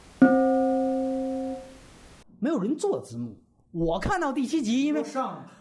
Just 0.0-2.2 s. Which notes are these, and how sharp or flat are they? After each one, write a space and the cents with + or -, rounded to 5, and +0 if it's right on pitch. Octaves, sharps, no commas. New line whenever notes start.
C4 +15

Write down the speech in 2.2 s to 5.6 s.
没有人做字幕。我看到第七集，因为上